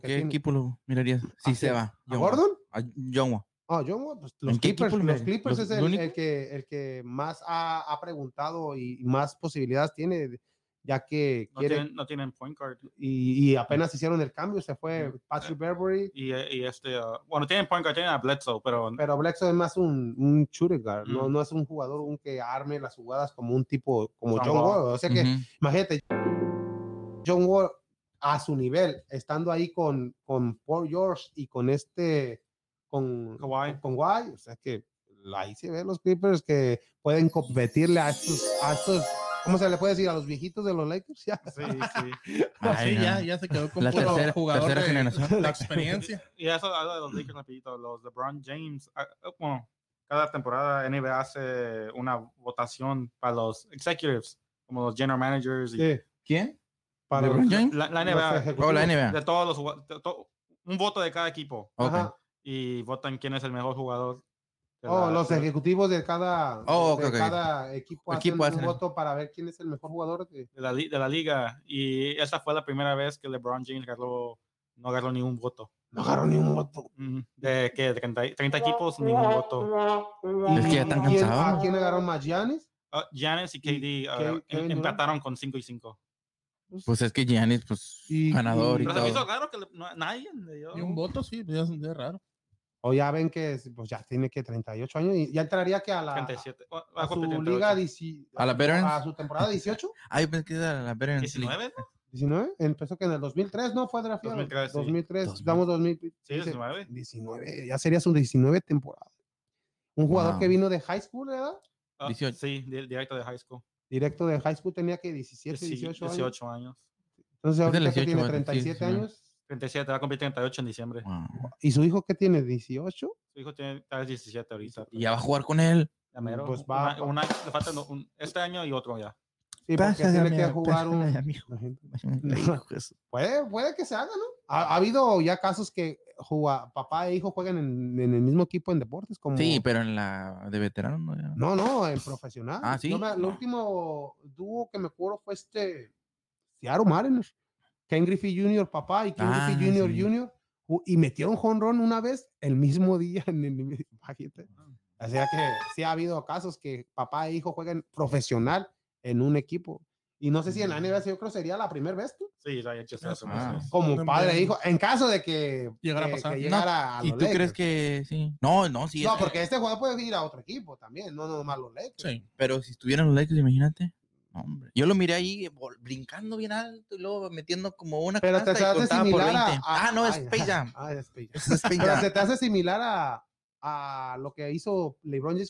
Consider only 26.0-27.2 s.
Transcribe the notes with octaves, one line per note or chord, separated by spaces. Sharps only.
A2 G3 C4 F4 A4
F3
F3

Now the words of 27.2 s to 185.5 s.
John Wall a su nivel, estando ahí con, con Paul George y con este, con Kawhi. con Kawhi, o sea que ahí se ven los Clippers que pueden competirle a estos, a estos, ¿cómo se le puede decir? A los viejitos de los Lakers, ya. sí, sí. Ay, sí, no. ya, ya se quedó con La puro tercera- jugador tercera de, generación. de experiencia. Y eso habla de los Lakers rapidito. Los LeBron James, ah, bueno, cada temporada NBA hace una votación para los executives, como los general managers y Sí, ¿Quién? para ¿LeBron los- James? la, la NBA. Oh, la NBA. De todos los jugad- de to- un voto de cada equipo Ok. Ajá. y votan quién es el mejor jugador. Oh, los ejecutivos de cada, Oh, ok, de ok. cada equipo, Equipo hacen un voto para ver quién es el mejor jugador. de- de la, de la liga. Y esa fue la primera vez que LeBron James agarró, no agarró ningún voto. No agarró ni un voto. De que 30, 30 equipos, ningún voto. Es que ya están ¿Quién- cansados. ¿A quién agarró más? ¿Giannis? Ah, Giannis y KD ah, Kevin- Kevin Durant. empataron con 5 y 5. Pues es que Giannis, pues, Y- ganador y, y- Pero se me hizo todo. raro que le- no- nadie le dio. Y un voto, sí, ya es, ya es raro. O ya ven que pues ya tiene que 38 años y ya entraría que a la 37. Va a a su liga 38. dieci- ¿A la Veterans? a su temporada 18, Ay, pensé que era la Veterans League. 19, ¿no? 19, empezó que en el 2003 no fue drafteado. 2003, sí. 2003, 2000. damos 2000, Sí, 19. 19, ya sería su 19 temporada. Un jugador Wow. que vino de high school, ¿verdad? 18. Sí, di- directo de high school. Directo de high school tenía que 17, Sí, 18, años. 18 años. Entonces Es ahorita del que 18, tiene sí, 37 sí. años. 37, va a cumplir 38 en diciembre. Wow. ¿Y su hijo qué tiene? 18. Su hijo tiene tal vez 17 ahorita. Y ya va a jugar con él. Ya mero. Pues va- Una- una- le faltan un- este año y otro ya. Sí, porque Pásale, tiene que jugar un. Hijo su- Puede, puede que se haga, ¿no? Ha, ha habido ya casos que juga- papá e hijo juegan en, en el mismo equipo en deportes. Como, Sí, pero en la de veterano no. ya. No, no, en profesional. Ah, ¿sí? Me- el último dúo que me acuerdo fue este Seattle Mariners. Ken Griffey Jr., papá, y Ken Ah, Griffey Jr. sí. Jr. Y metieron jonrón una vez el mismo día. En el, imagínate. O sea que sí ha habido casos que papá e hijo juegan profesional en un equipo. Y no sé si en la NBA, yo creo que sería la primera vez, tú, Sí, ya he hecho eso. Ah. como No, padre e no. hijo, en caso de que Llegara a que- pasar. que No, llegara a ¿Y tú crees Lakers. que sí? No, no, sí. No, es- porque este jugador puede ir a otro equipo también, no nomás los Lakers. Sí. Pero si estuvieran los Lakers, imagínate. No, hombre. Yo lo miré ahí brincando bien alto y luego metiendo como una Pero te hace similar a, 20. a- Ah, no, es ay, Space Jam. Ah, es Space Jam. Es Space Pero se te hace similar a, a lo que hizo LeBron James